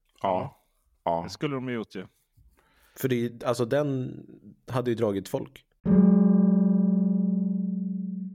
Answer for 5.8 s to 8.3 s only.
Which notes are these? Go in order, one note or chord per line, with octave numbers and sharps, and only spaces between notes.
F#3 G#3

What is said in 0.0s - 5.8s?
ja. ja. det skulle de ha gjort ju. För det, alltså den hade ju dragit folk.